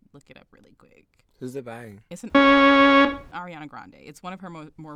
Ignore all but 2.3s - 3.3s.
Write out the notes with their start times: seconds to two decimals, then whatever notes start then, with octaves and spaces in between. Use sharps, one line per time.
2.35 C#4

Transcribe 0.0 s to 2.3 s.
look it up really quick. Who's it by? It's an